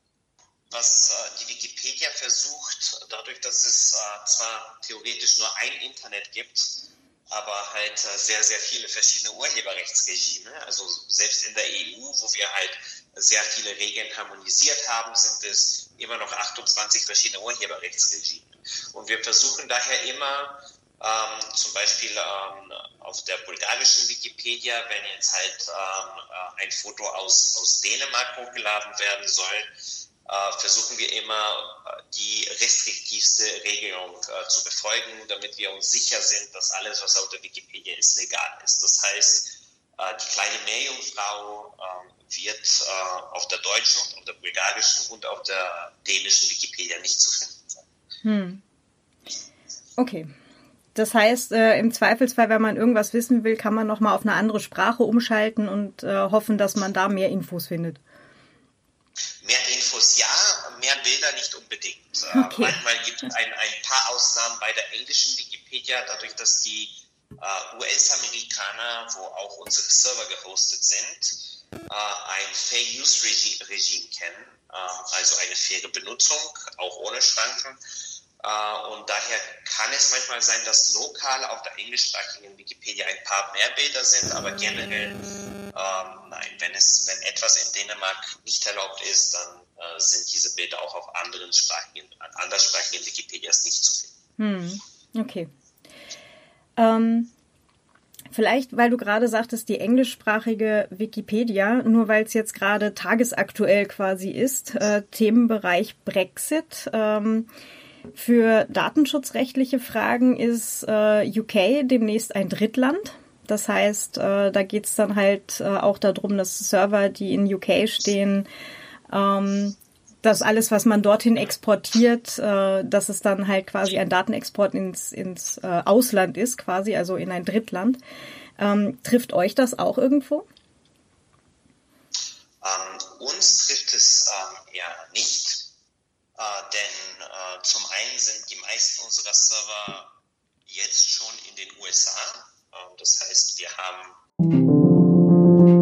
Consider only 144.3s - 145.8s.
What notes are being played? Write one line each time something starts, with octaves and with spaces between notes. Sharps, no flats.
E3
C3
D3
F3
F3
F3
F3
F3
F3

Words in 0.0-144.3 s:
was äh, die Wikipedia versucht, dadurch, dass es äh, zwar theoretisch nur ein Internet gibt, aber halt äh, sehr, sehr viele verschiedene Urheberrechtsregime. Also selbst in der EU, wo wir halt sehr viele Regeln harmonisiert haben, sind es immer noch 28 verschiedene Urheberrechtsregime. Und wir versuchen daher immer, ähm, zum Beispiel ähm, auf der bulgarischen Wikipedia, wenn jetzt halt ähm, äh, ein Foto aus, aus Dänemark hochgeladen werden soll, versuchen wir immer äh, die restriktivste Regelung äh, zu befolgen, damit wir uns sicher sind, dass alles, was auf der Wikipedia ist, legal ist. Das heißt, die kleine Meerjungfrau ähm, wird auf der deutschen und auf der bulgarischen und auf der dänischen Wikipedia nicht zu finden sein. Hm. Okay. Das heißt, äh, im Zweifelsfall, wenn man irgendwas wissen will, kann man nochmal auf eine andere Sprache umschalten und äh, hoffen, dass man da mehr Infos findet. Mehr Infos ja, mehr Bilder nicht unbedingt. Äh, okay. manchmal gibt es ein, ein paar Ausnahmen bei der englischen Wikipedia, dadurch, dass die äh, US-Amerikaner, wo auch unsere Server gehostet sind, äh, ein Fair Use Regime kennen, äh, also eine faire Benutzung, auch ohne Schranken. Äh, und daher kann es manchmal sein, dass lokal auf der englischsprachigen Wikipedia ein paar mehr Bilder sind, aber generell ähm, nein, wenn es, wenn etwas in Dänemark nicht erlaubt ist, dann äh, sind diese Bilder auch auf anderen sprachigen, anderssprachigen Wikipedias nicht zu finden. Hm, okay. Ähm, vielleicht, weil du gerade sagtest, die englischsprachige Wikipedia, nur weil es jetzt gerade tagesaktuell quasi ist, äh, Themenbereich Brexit. Ähm, für datenschutzrechtliche Fragen ist äh, UK demnächst ein Drittland. Das heißt, äh, da geht es dann halt äh, auch darum, dass Server, die in UK stehen, ähm, dass alles, was man dorthin exportiert, äh, dass es dann halt quasi ein Datenexport ins, ins äh, Ausland ist, quasi, also in ein Drittland. Ähm, trifft euch das auch irgendwo? Ähm, uns trifft es ähm, ja nicht, äh, denn äh, zum einen sind die meisten unserer Server jetzt schon in den USA ähm, das heißt, wir haben